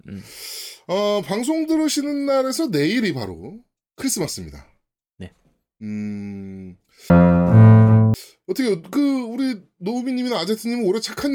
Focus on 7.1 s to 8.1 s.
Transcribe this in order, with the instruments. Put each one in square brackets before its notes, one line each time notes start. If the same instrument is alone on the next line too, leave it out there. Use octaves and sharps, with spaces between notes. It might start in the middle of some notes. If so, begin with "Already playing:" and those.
Already playing: [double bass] F2
A2